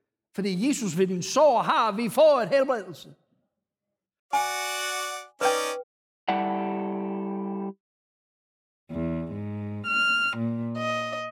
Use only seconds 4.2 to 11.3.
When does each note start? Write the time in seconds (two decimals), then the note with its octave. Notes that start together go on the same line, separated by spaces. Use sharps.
4.33 F#4 D5 F#5 G#5
5.41 C#4 D#4 B4 D5 G5
6.28 G3 E4 G4 A4 D5 F#5
8.91 E2
9.33 G#2
9.86 F6
10.37 A#2
10.79 D#5